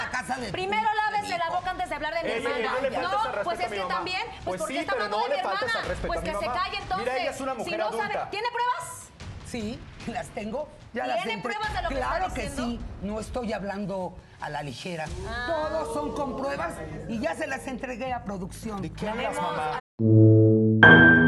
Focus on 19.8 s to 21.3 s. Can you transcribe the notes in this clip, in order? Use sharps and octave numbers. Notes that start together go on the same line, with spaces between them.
A2
E2 G6